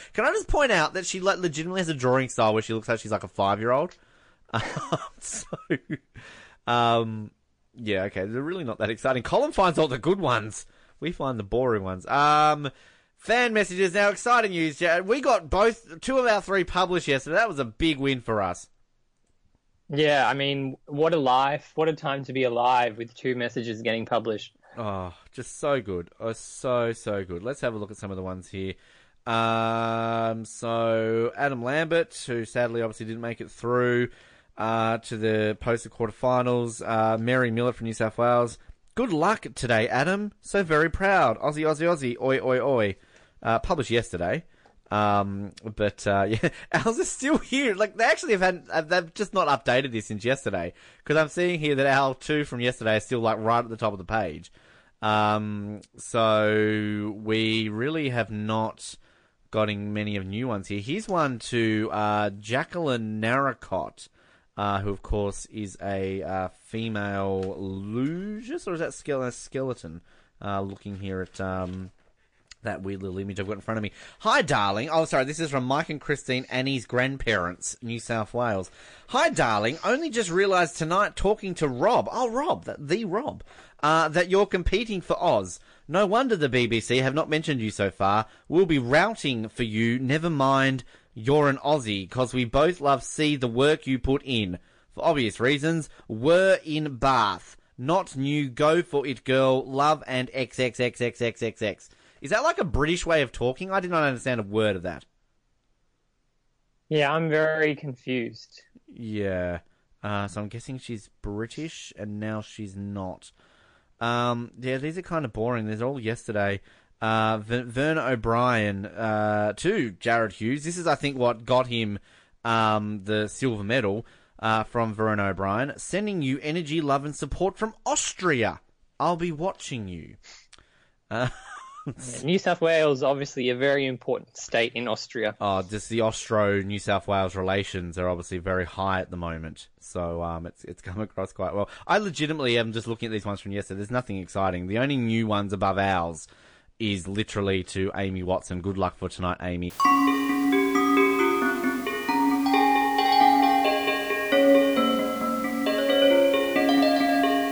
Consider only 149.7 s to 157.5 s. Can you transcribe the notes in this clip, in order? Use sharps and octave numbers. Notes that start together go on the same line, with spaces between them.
C#6
C#4 C6
G#4
C#4
G4
C#4 D#6
G4
F4 D#6
C4
C4
G#4
C#4 A#5
C#4
G5
G#4 G#5
G#4
G#4 G5
G#5
G5
C#4 F5
G#4 G5
G#4 D#5
G#4 D#5
G#4
C#4 C#5
G#4
A#3 C5
A#3
A#3
C#4
G#4 D#5
C#5
C#4 C5
C#5
F4
G#4
C#4 D#5
F5
C#4 D#5
C#4 F5
D#5
G#4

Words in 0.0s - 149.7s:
Can I just point out that she like legitimately has a drawing style where she looks like she's like a five year old. so, um, yeah, okay. They're really not that exciting. Colin finds all the good ones. We find the boring ones. Um, fan messages now. Exciting news, Jarrod. We got both two of our three published yesterday. That was a big win for us. Yeah, I mean, what a life! What a time to be alive with two messages getting published. Oh, just so good. Oh, so, so good. Let's have a look at some of the ones here. Um, so Adam Lambert, who sadly obviously didn't make it through, uh, to the poster quarterfinals. Uh, Mary Miller from New South Wales. Good luck today, Adam. So very proud. Aussie, Aussie, Aussie. Oi, oi, oi. Uh, published yesterday. Um, but, uh, yeah, ours is still here. Like, they actually have had, they've just not updated this since yesterday. Cause I'm seeing here that our two from yesterday is still like right at the top of the page. Um, so we really have not gotten many of new ones here. Here's one to, uh, Jacqueline Narracott. Uh, who of course is a uh, female lugeus, or is that skele- skeleton? Uh, looking here at um, that weird little image I've got in front of me. Hi, darling. Oh, sorry. This is from Mike and Christine Annie's grandparents, New South Wales. Hi, darling. Only just realised tonight talking to Rob. Oh, Rob, the Rob, uh, that you're competing for Oz. No wonder the BBC have not mentioned you so far. We'll be routing for you. Never mind. You're an Aussie, cause we both love see the work you put in. For obvious reasons, we're in Bath. Not new, go for it girl, love and XXXXXXX. Is that like a British way of talking? I did not understand a word of that. Yeah, I'm very confused. Yeah. Uh, so I'm guessing she's British and now she's not. Um, yeah, these are kind of boring. These are all yesterday. Uh, v- Vernon O'Brien, uh, to Jarryd Hughes. This is, I think, what got him, um, the silver medal, uh, from Vernon O'Brien. Sending you energy, love, and support from Austria. I'll be watching you. Uh, New South Wales, obviously a very important state in Austria. Oh, just the Austro New South Wales relations are obviously very high at the moment. So, um, it's, it's come across quite well. I legitimately am just looking at these ones from yesterday. There's nothing exciting. The only new ones above ours is literally to Amy Watson. Good luck for tonight, Amy.